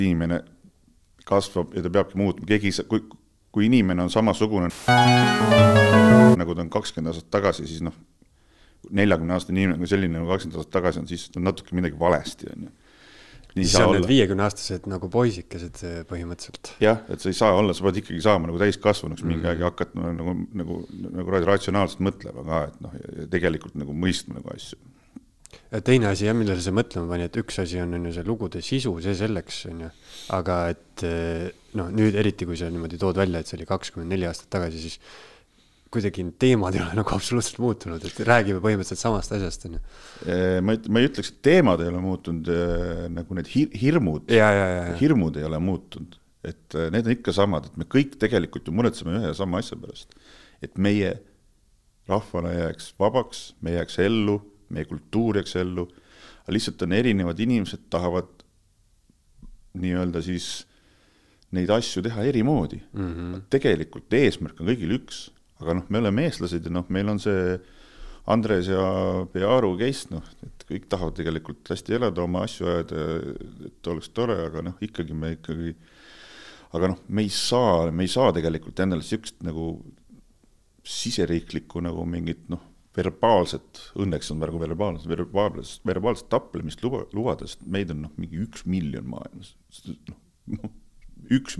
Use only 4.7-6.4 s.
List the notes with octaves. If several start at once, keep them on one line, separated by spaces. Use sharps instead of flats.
B2 F#5
G#5
B2 F#5
G#5
G#3 F#5
A2
D5
G#2 E5
G#2 C#5
C#5
A3 B4
B2